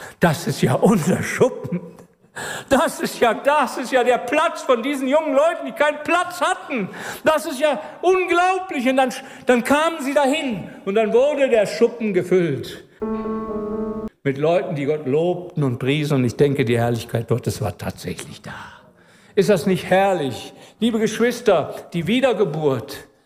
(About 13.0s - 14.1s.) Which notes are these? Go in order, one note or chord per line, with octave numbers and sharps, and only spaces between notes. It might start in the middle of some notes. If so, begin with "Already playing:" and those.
A3
A3
G#3
A3